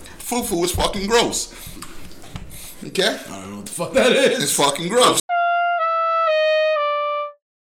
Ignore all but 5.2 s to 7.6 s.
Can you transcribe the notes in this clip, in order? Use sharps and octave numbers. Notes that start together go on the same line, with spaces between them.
F5
E5
D#5
D5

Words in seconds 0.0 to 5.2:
Fufu is fucking gross. Okay, I don't know what the fuck that is. it's fucking I gross.